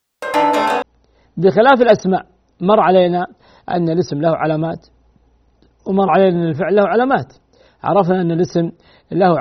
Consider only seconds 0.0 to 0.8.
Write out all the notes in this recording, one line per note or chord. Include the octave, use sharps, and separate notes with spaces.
C5
E3 D4 D#4 B5
C3 A3
B3 C#4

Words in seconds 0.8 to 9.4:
بخلاف الأسماء مر علينا أن الاسم له علامات ومر علينا أن الفعل له علامات. عرفنا أن الاسم له